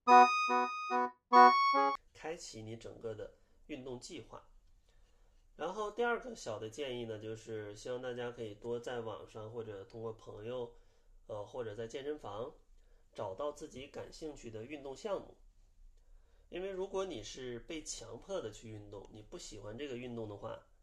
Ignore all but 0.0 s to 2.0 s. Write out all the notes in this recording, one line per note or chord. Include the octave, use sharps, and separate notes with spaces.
B3 F#4 D#6
B3 F#4
B3 F#4
B3 F#4 C#6
C#4 G#4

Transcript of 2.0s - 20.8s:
开启你整个的运动计划。然后第二个小的建议呢，就是希望大家可以多在网上或者通过朋友，呃，或者在健身房找到自己感兴趣的运动项目。因为如果你是被强迫的去运动，你不喜欢这个运动的话，